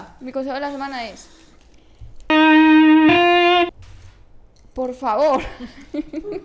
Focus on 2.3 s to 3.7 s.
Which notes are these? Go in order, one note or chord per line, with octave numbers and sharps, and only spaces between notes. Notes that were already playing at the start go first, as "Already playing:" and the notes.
Already playing: D#4
F4